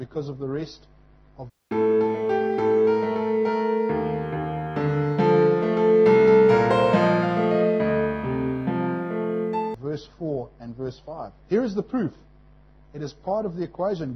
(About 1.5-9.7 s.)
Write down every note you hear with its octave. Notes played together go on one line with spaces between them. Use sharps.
A2 A4
A4
A3
G4
A2 A4
A#4
A3
A4
A3 A#4
D#2
D#2
D3
F3 A4
A3
A4
C2 A4
A4
A#2 A#4
C5
F3 D#5
F5
A3
D#5
D2 D#5
C3
F3
A3
A5